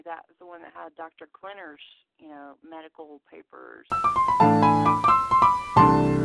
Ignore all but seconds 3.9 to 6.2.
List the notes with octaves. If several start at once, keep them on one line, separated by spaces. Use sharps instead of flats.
E6
D6
C6
B5
A2 E3 A3 D4 F5 A5
G#5 B5
B5 D6
D6
C6 E6
C6
B5 D6
C2 C3 E3 A3 D4 A5 C6